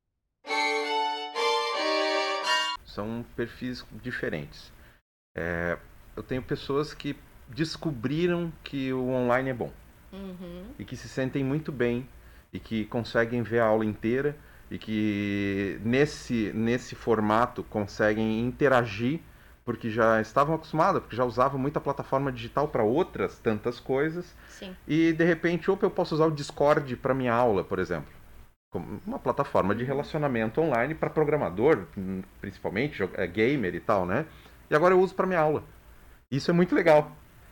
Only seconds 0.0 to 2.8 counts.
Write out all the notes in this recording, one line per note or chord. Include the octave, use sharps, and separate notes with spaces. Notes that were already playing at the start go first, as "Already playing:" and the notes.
D4 A4 G5 C#6 C7 C#7
A4 F#5 A5
A#4 D5 A5 C6 D6
D#4 G4 C#5 D5
B5 C#6 F6 G6 A6 A#6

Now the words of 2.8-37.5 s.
São perfis diferentes. É, eu tenho pessoas que descobriram que o online é bom. Uhum. E que se sentem muito bem e que conseguem ver a aula inteira e que nesse, nesse formato conseguem interagir porque já estavam acostumados, porque já usavam muita plataforma digital para outras tantas coisas. Sim. E de repente, opa, eu posso usar o Discord para minha aula, por exemplo. Como uma plataforma de uhum. relacionamento online para programador, principalmente, é gamer e tal, né? E agora eu uso para minha aula. Isso é muito legal.